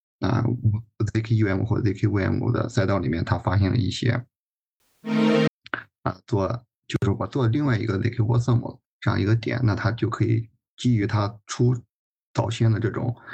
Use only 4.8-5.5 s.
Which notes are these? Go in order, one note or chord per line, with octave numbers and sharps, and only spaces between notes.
D#3 A3 C4 D#4 A#4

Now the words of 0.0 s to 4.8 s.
啊 zkUM 或 zkVM 的赛道里面，他发现了一些